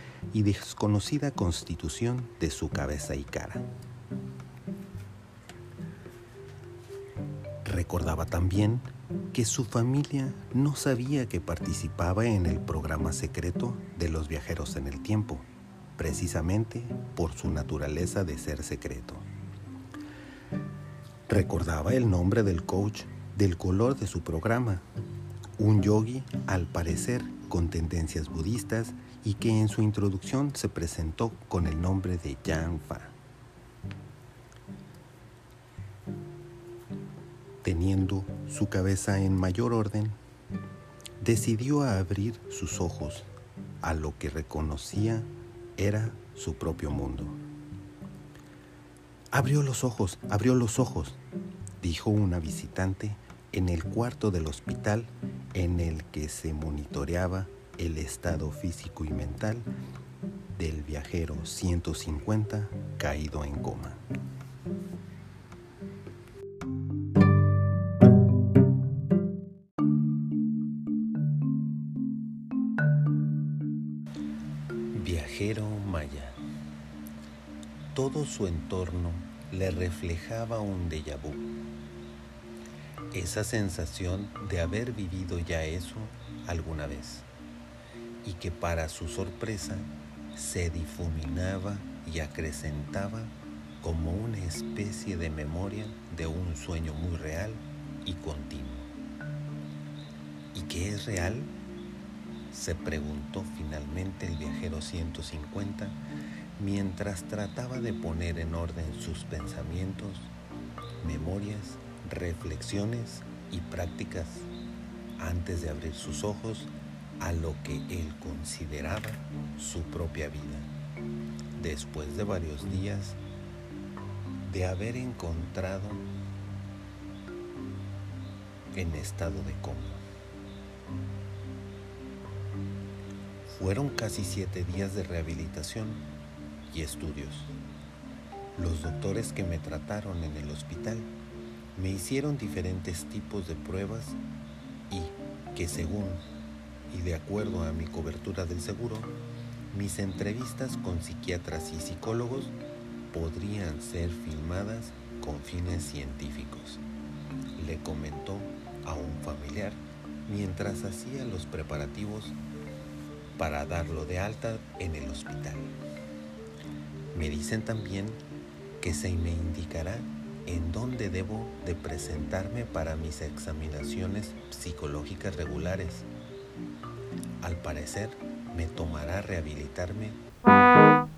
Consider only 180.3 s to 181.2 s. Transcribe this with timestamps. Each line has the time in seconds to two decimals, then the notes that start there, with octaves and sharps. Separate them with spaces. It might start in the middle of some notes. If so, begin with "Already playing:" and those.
180.47 G2 B3
180.75 D#3 G#3 D#4